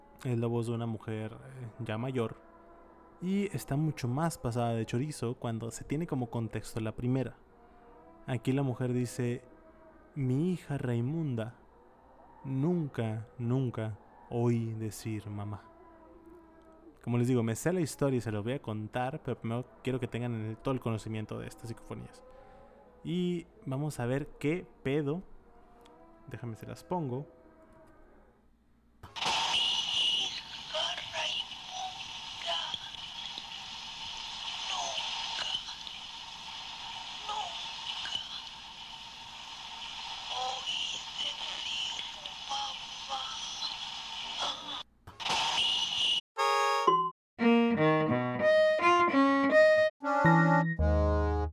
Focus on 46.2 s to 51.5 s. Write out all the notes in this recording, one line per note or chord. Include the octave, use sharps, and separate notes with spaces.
G#4 A#4 C#5
F#4 C6
A#3
D#3
B2
D#5
F4
C#4
D#5
C#4 D4
E3 A#6
D#2 G#2 G#3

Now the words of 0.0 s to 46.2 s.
es la voz de una mujer eh, ya mayor y está mucho más pasada de chorizo cuando se tiene como contexto la primera. Aquí la mujer dice, mi hija Raimunda, nunca, nunca oí decir mamá. Como les digo, me sé la historia y se lo voy a contar, pero primero quiero que tengan todo el conocimiento de estas psicofonías. Y vamos a ver qué pedo. Déjame se las pongo.